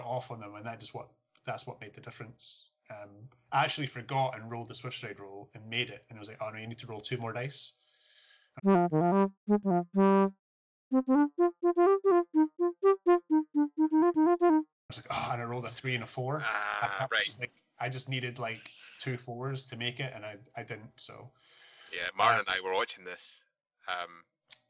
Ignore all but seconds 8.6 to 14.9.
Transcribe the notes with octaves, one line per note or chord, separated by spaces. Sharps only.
G3
F3
D#3
F3
G3
G#3
G3
F3
G3
C4
C4
D4
F4
F4
F4
G4
G4
F4
D#4
F4
G4
F4
D#4
D4
D#4
D#4
F4
D#4
F4
F4
D#4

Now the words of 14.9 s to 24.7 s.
was like, oh, and I rolled a three and a four. Ah, And that was right. Like, I just needed like two fours to make it, and I I didn't. So Yeah, Martin Uh, and I were watching this. Um,